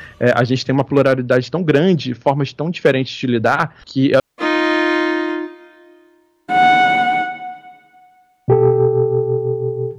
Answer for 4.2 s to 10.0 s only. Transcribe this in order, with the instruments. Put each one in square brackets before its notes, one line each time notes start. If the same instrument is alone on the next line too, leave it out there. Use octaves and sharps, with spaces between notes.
[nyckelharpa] D#4 F4
[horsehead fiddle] F#5
[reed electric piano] B2 G4 A4